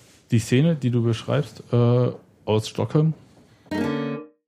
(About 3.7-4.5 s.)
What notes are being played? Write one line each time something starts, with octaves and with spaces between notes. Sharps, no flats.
D3 A3 A#3 C#4 D#4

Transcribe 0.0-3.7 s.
die Szene, die du beschreibst, äh, aus Stockholm,